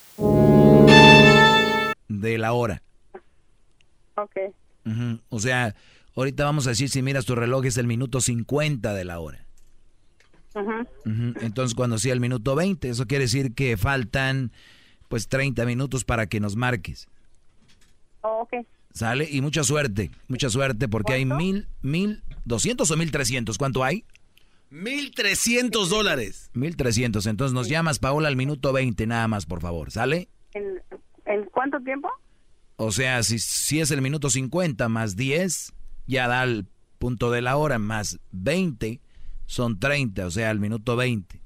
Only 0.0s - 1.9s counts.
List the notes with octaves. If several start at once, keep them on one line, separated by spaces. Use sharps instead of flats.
A1 D2 G#3
A5
A4